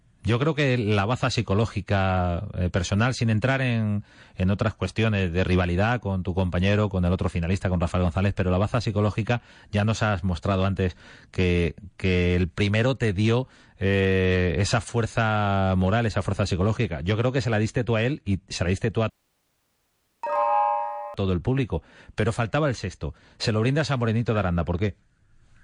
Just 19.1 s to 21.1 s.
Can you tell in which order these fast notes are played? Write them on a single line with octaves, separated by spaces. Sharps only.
A#5 D5 D#6 C6 G#5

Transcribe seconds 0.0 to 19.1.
yo creo que la baza psicológica eh, personal, sin entrar en, en otras cuestiones de rivalidad con tu compañero, con el otro finalista, con Rafael González, pero la baza psicológica ya nos has mostrado antes que, que el primero te dio eh, esa fuerza moral, esa fuerza psicológica. Yo creo que se la diste tú a él y se la diste tú a